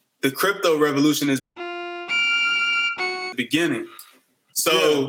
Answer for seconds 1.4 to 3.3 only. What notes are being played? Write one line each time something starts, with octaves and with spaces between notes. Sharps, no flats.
F4
F6 D7
F#4 C#7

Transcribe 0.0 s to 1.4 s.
the crypto revolution is